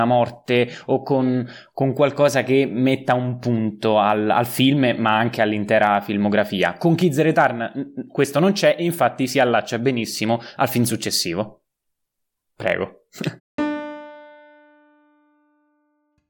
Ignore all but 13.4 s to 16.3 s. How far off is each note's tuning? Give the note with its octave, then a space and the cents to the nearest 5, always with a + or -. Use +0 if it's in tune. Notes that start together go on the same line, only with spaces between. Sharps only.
D4 +20